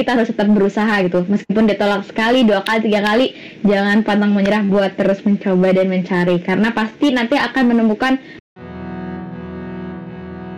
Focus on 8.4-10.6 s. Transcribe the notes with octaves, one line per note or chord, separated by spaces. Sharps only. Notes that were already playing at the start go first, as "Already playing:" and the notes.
E2 B2 F#3
E2 B2 F#3
E2 B2 F#3